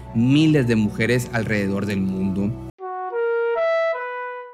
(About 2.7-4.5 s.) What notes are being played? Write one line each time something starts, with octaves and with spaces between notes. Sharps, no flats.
F#4
A#4
E5
B4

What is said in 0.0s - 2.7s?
miles de mujeres alrededor del mundo.